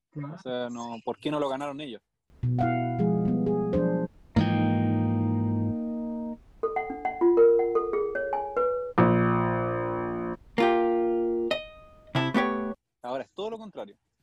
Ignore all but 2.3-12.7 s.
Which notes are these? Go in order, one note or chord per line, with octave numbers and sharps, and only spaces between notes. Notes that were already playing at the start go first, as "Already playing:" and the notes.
B2
E4 F5 F#5
F3 G#3 G#4
G3 B3
G#4
F3 F#3 D4 C5
G#2 E3 F3 A#3 D#4 G5
A4
F#5
D4
F#5
F4
A#4
F#5
A4
G#4
C#5
G#5
B4
A#1
A#3 F4 G4
D#5
C3 E4 A5
A3 B3 G4 C#5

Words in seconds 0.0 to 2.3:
O sea, no, ¿por qué no lo ganaron ellos?